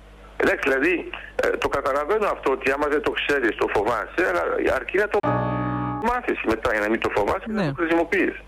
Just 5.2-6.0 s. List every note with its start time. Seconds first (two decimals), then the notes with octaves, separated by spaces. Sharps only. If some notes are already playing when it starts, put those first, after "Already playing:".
5.23 B1 D4 G#4 C#5